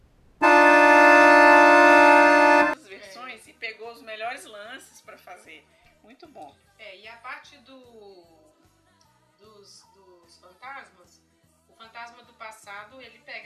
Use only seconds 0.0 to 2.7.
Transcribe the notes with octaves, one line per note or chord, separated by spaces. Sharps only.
D4 D#4 F4 A5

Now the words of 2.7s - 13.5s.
as versões e pegou os melhores lances pra fazer. Muito bom. É, e a parte do dos, dos fantasmas, o fantasma do passado, ele pega